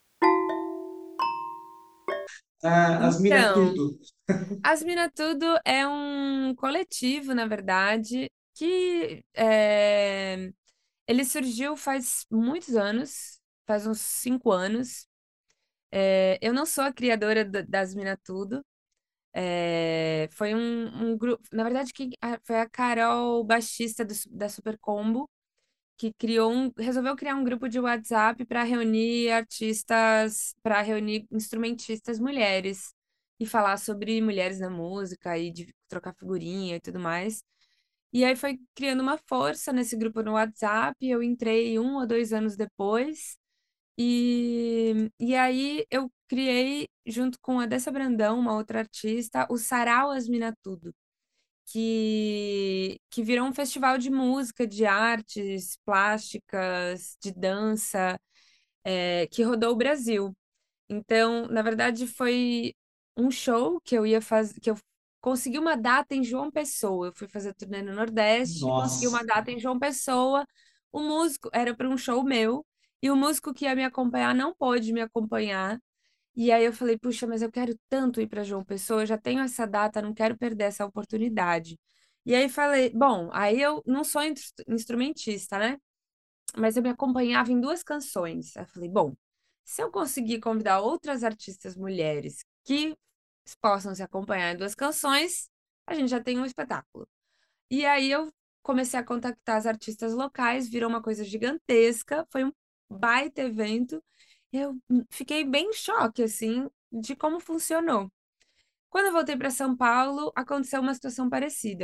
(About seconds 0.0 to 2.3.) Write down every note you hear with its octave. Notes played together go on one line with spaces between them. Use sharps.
E4 F#4 F5 A5
E5
A#5 C6
G4 D5 E5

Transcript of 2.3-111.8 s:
ah, As Mina Então, Tudo? As Mina Tudo é um coletivo, na verdade, que é, ele surgiu faz muitos anos, faz uns cinco anos. É, eu não sou a criadora da- das Mina Tudo. É, foi um, um grupo, na verdade, a- foi a Carol, baixista do da Super Combo, que criou um, resolveu criar um grupo de WhatsApp para reunir artistas, para reunir instrumentistas mulheres e falar sobre mulheres na música e de trocar figurinha e tudo mais. E aí foi criando uma força nesse grupo no WhatsApp. Eu entrei um ou dois anos depois. E, e aí eu criei, junto com a Dessa Brandão, uma outra artista, o Sarau As Mina Tudo que, que virou um festival de música, de artes plásticas, de dança, é, que rodou o Brasil. Então, na verdade, foi um show que eu ia fazer, que eu consegui uma data em João Pessoa. Eu fui fazer turnê no Nordeste, consegui uma Nossa, data em João Pessoa. O músico era para um show meu, e o músico que ia me acompanhar não pôde me acompanhar. E aí eu falei, puxa, mas eu quero tanto ir para João Pessoa, eu já tenho essa data, não quero perder essa oportunidade. E aí falei, bom, aí eu não sou instru- instrumentista, né? Mas eu me acompanhava em duas canções. Aí eu falei, bom, se eu conseguir convidar outras artistas mulheres que possam se acompanhar em duas canções, a gente já tem um espetáculo. E aí eu comecei a contactar as artistas locais, virou uma coisa gigantesca, foi um baita evento. Eu fiquei bem em choque, assim, de como funcionou. Quando eu voltei para São Paulo, aconteceu uma situação parecida.